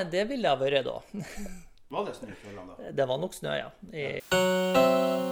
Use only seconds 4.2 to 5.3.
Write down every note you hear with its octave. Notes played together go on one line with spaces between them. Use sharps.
F#3 F#5
C4 E5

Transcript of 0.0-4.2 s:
det ville det ha vært da. Var det snø i fjellene da? Det var nok snø, ja, i,